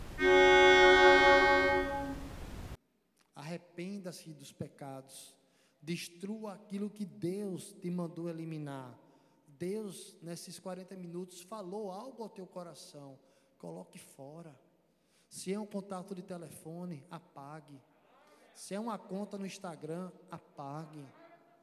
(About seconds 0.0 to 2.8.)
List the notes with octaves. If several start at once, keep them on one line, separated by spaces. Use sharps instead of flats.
C#4 D#4 F#4